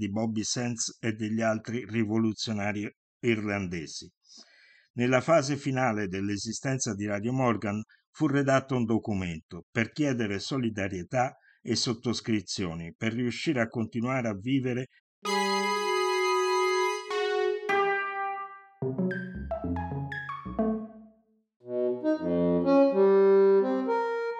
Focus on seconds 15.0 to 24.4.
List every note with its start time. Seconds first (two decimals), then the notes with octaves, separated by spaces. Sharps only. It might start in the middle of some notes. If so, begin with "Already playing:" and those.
15.25 G3 G#4 B5 C7
15.74 F#4
17.10 F#4 G#4
17.69 G4
18.82 C3
18.98 F#3
19.11 G6
19.35 C#2
19.51 E5
19.64 F2
19.76 G#5
19.91 C#3
20.12 G#6
20.29 C#6
20.46 B1
20.59 A3
21.61 B2
22.03 D#4
22.17 F2
22.64 C#4
22.91 G3
23.61 C4
23.88 A#4